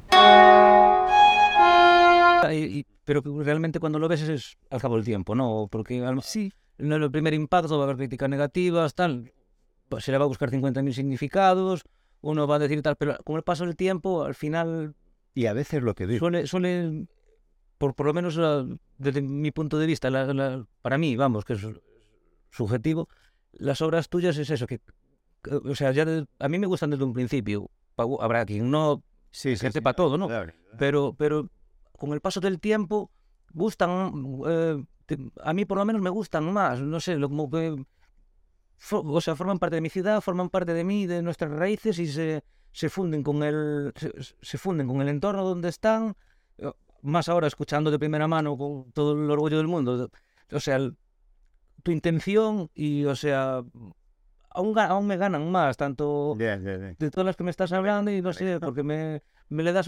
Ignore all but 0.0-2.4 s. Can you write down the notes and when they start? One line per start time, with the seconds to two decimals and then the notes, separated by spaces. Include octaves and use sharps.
0.12 G#3 F#4
1.09 G#5
1.57 F4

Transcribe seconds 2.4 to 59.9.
Y- y- pero realmente cuando lo ves es al cabo del tiempo, ¿no? Porque al- Sí. en el primer impacto va a haber críticas negativas, tal, pues se le va a buscar 50.000 significados, uno va a decir tal, pero con el paso del tiempo, al final Y a veces lo que digo, suele, suele por, por lo menos la- desde mi punto de vista, la- la- para mí, vamos, que es subjetivo, las obras tuyas es eso, que, que- o sea, ya de- a mí me gustan desde un principio, habrá quien no, sí, gente pa' todo, ¿no? Claro. pero, pero con el paso del tiempo gustan, eh, te- a mí por lo menos me gustan más, no sé, lo, como que, fo- o sea, forman parte de mi ciudad, forman parte de mí, de nuestras raíces y se, se funden con el, se, se funden con el entorno donde están, eh, más ahora escuchando de primera mano con todo el orgullo del mundo, o sea, el- tu intención y, o sea, aún, aún me ganan más, tanto Ya, ya, ya. de todas las que me estás hablando y no sé, porque me, me le das